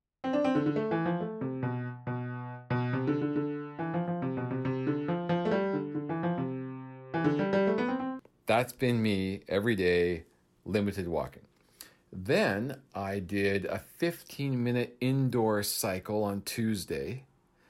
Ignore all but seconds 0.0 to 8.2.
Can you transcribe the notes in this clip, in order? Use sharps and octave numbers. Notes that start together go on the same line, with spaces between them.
C4
D4
C4
D3
D3
A3
E3
F3
A3
C3
B2
B2
B2
C3
D3
D3
D3
E3
F3
F3
C3
B2
C3
C3
D3
F3
F3
A3
G3
D3
D3
E3
F3
C3
E3
D3
G3
G3
A3
B3
C4
C4